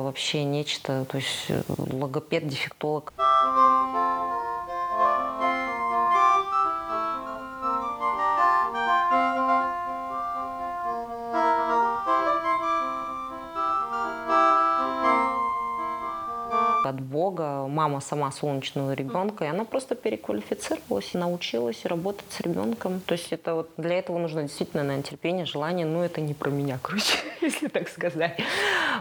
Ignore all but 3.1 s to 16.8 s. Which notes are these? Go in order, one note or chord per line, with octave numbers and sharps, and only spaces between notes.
G4 E5
C4
C5
C4
F4 A4
F4
A#4
F4
F4 C5
A3
C5
D5
C4
F4 C6
A#3
F4
C6
G4 D6
G4
E6
E4
A3 E6
C4
F6
C4
A#3 E6
D6
D4
C6
G4
A#5
F4 A5
A#3
G5
F4
C4 F5
C4
F5
F4
C4
G4
C4
F4
A#3
A#3
E4 A#4
A#3
A#4
G4
E4 C5
D5
E4
C6
E4
D6
C4
C4
E4
G4 E6
A#3
F6
E4
G4 E6
E4
C4
A#3 C6
A#3
A#3
E4
G4
A#3
A3 D6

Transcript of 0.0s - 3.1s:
вообще нечто, то есть э, логопед, дефектолог